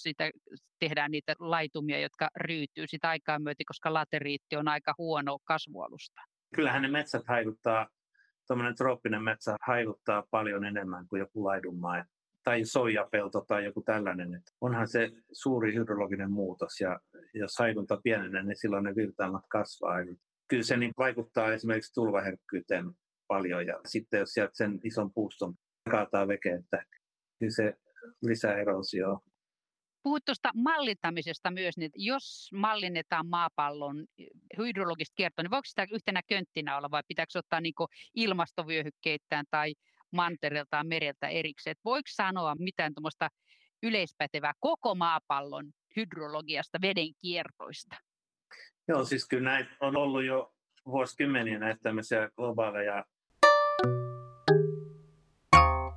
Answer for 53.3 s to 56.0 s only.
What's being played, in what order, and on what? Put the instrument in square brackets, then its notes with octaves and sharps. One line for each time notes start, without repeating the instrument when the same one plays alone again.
[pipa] D5 [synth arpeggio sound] A#5
[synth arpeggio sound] B2 F#4
D#3 G4 G#4
[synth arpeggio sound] D#2 F5 D#6 [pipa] C3 C#6